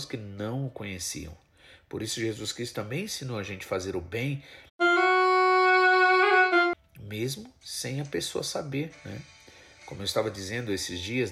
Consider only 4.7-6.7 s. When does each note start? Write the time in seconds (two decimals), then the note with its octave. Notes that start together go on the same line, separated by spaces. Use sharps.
4.80 F4
4.97 F#4
6.23 G#4
6.30 F#4
6.52 F4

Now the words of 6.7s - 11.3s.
mesmo sem a pessoa saber. Né? Como eu estava dizendo esses dias